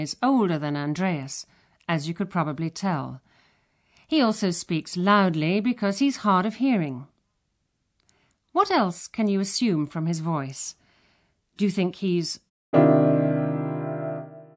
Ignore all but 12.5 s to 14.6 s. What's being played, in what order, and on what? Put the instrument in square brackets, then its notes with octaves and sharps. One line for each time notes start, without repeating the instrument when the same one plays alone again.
[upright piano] C3 D#3 D4 E4 F4 G4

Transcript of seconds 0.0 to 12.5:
is older than Andreas, as you could probably tell. He also speaks loudly because he's hard of hearing. What else can you assume from his voice? Do you think he's